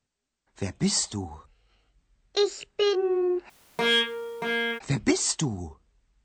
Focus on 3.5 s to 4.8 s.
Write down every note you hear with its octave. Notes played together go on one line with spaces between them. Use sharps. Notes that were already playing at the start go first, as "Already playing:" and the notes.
A#3
A#3